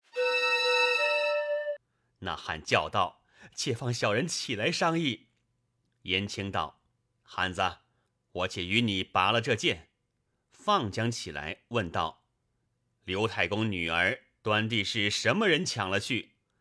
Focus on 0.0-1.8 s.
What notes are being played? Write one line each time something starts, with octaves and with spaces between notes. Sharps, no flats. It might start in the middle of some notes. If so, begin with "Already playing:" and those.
B4 A#5 E6
B4
D5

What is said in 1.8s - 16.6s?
那汉叫道：“且放小人起来商议。”燕青道：“汉子，我且与你拔了这剑。”放将起来，问道：“刘太公女儿端地是什么人抢了去？